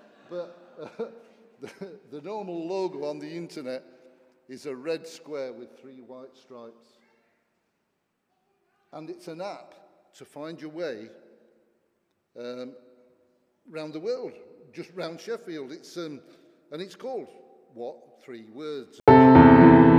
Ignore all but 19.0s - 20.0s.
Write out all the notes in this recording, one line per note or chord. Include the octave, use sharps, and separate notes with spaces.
C3 A4
E2
E3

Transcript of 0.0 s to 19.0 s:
but uh, the, the normal logo on the internet is a red square with three white stripes. And it's an app to find your way um, around the world, just round Sheffield. It's, um, and it's called What? Three Words.